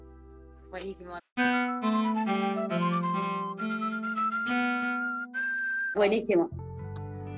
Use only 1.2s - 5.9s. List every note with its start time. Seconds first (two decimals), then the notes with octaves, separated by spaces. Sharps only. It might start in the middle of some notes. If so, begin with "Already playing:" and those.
1.37 B3 G6
1.53 F6
1.67 E6
1.82 A3 C6
1.93 C6
2.04 B5
2.15 A5
2.27 G3 G5
2.40 G5
2.56 E5
2.70 F3 E5
2.81 C6
2.92 D6
3.03 C6
3.14 G3
3.58 A3 F6
3.69 F6
3.80 E6
3.91 F6
4.02 F6
4.16 E6
4.31 F6
4.46 B3
5.34 G6